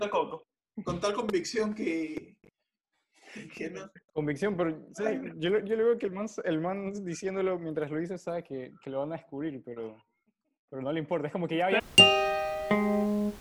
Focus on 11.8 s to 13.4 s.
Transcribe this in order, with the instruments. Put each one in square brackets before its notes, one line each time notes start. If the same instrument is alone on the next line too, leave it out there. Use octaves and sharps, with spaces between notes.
[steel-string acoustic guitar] G4 D#5 [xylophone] F7
[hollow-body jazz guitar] G#3